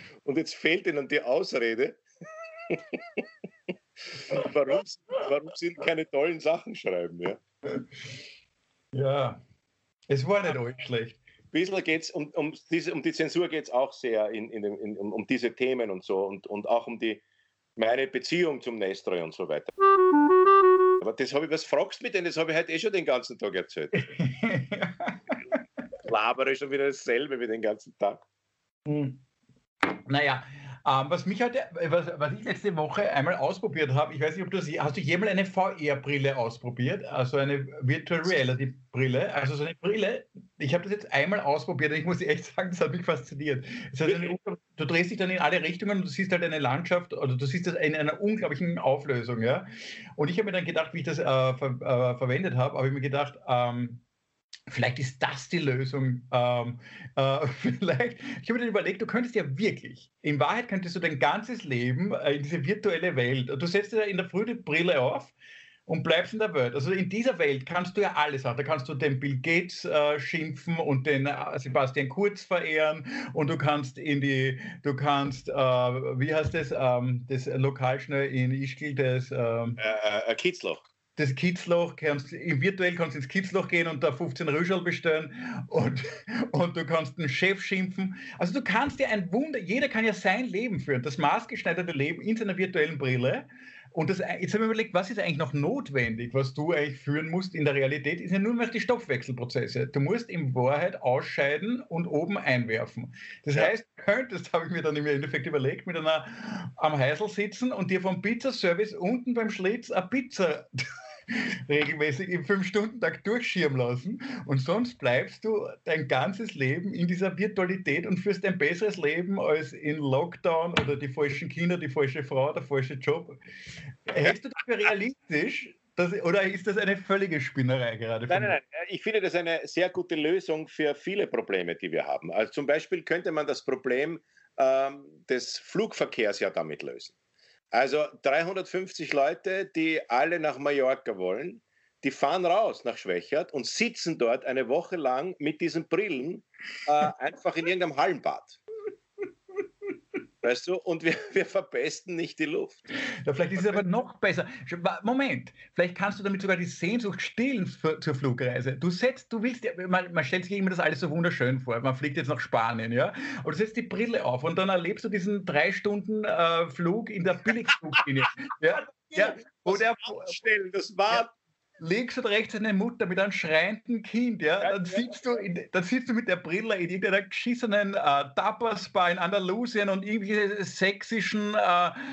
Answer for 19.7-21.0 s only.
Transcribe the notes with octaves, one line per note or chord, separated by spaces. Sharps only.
G4
F#4
D4
F#4
G4
F#4
F#4